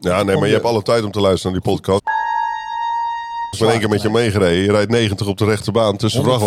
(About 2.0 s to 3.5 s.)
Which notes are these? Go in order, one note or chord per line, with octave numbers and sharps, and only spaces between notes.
A5 A#5 G#6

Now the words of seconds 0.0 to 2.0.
Ja, nee, maar je hebt alle tijd om te luisteren naar die podcast.